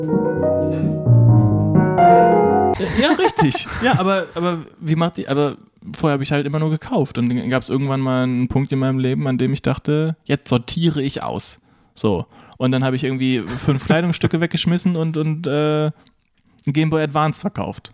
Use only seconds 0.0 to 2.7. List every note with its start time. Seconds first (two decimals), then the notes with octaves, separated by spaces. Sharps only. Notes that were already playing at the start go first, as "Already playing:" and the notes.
Already playing: D#3 B4
0.08 F#3 A#4
0.25 B4
0.36 F#2
0.43 D#5
0.59 D#3
0.83 F#3
1.06 A#1
1.28 G#2
1.52 D#3
1.75 F#3
1.98 F3 F5
2.08 A#4
2.15 B4
2.20 G#3
2.32 G#4
2.44 F#2
2.49 F#4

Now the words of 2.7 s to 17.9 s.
Ja, richtig. ja, aber, aber wie macht die, aber vorher habe ich halt immer nur gekauft. Und dann gab es irgendwann mal einen Punkt in meinem Leben, an dem ich dachte, jetzt sortiere ich aus. So. Und dann habe ich irgendwie fünf Kleidungsstücke weggeschmissen und, und äh, ein Game Boy Advance verkauft.